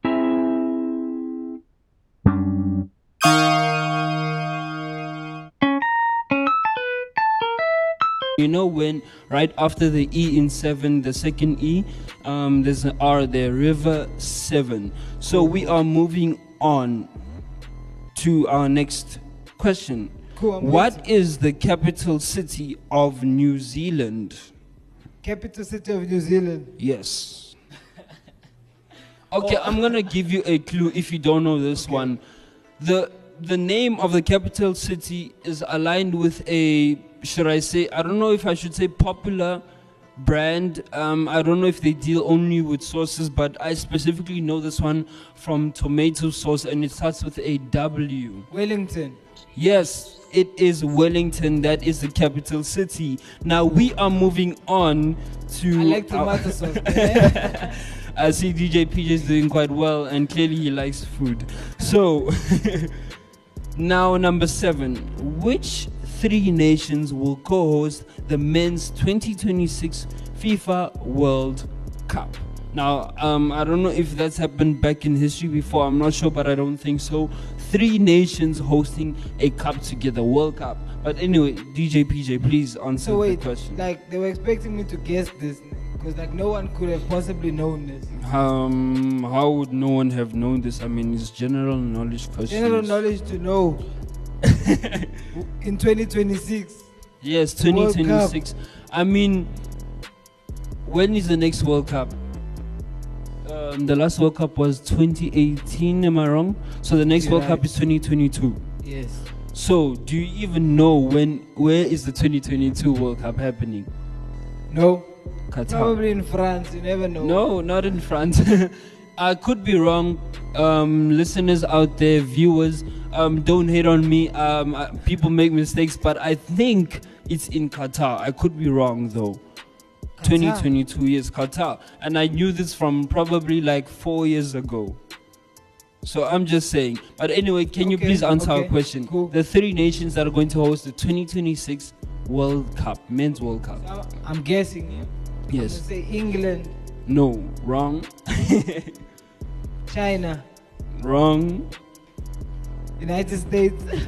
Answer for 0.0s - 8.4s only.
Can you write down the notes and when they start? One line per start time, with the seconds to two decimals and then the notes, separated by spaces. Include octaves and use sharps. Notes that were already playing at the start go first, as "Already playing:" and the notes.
0.05 C4 E4 G#4 E5 G#5 A#5
2.25 F#2 G3 C#4 D4
3.21 D#3 F5 C#6 D#6 G6 D#7
5.62 C#4
5.82 A#5
6.31 C#4
6.47 E6
6.65 A5
6.77 B4
7.17 A5
7.42 A#4
7.59 E5
8.01 E6
8.22 C5